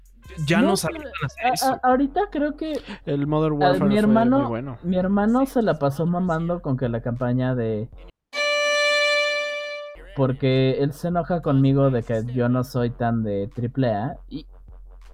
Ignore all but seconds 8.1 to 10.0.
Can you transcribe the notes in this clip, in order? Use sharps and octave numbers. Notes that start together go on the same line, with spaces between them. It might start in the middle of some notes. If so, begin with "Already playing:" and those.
D5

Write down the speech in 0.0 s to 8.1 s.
ya no, No, saben pero- hacer A- eso. a- ahorita creo que El Modern Warfare mi fue muy bueno. mi hermano se la pasó mamando con que la campaña de